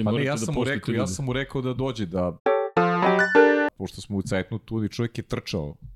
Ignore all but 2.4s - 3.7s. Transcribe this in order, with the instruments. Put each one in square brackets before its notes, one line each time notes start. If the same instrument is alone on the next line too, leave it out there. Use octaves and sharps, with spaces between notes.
[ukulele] G4 A4 C#5
[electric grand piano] F3 [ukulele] F4 A4 C5
[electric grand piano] F#3 [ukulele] G4 D#5 B5
[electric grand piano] F#6 A6
[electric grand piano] D4 G4 [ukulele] A4 A#4 D5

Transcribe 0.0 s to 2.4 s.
Pa ne, ja da sam mu poštujete rekao, ja sam mu rekao da dođe, da,